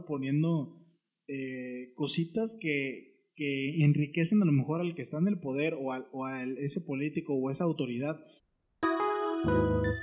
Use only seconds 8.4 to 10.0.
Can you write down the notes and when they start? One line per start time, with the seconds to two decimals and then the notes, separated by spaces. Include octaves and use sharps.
8.83 E4 F#4 D#6
9.00 G#4
9.44 D#2 G#2 B4
9.84 A6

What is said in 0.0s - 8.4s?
poniendo eh, cositas que, que, enriquecen a lo mejor al que está en el poder o, al, o a ese político o esa autoridad